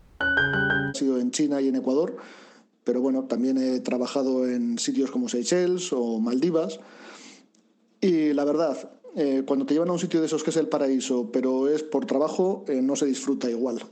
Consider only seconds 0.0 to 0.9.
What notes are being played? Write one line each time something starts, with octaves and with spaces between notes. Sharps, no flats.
C#4 F#6
C#3 G6
G3 F#6
C#3 G6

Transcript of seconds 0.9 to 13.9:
sido en China y en Ecuador, pero bueno, también he trabajado en sitios como Seychelles o Maldivas. Y la verdad, eh, cuando te llevan a un sitio de esos que es el paraíso, pero es por trabajo, eh, no se disfruta igual.